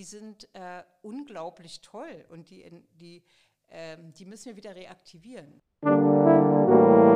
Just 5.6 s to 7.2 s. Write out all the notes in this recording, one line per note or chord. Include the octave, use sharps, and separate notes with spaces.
D3 G3 A#3 D4
E4
A2 E3 G3 A#3 F#4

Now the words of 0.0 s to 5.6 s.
sind äh, unglaublich toll und die, die, äh, die müssen wir wieder reaktivieren.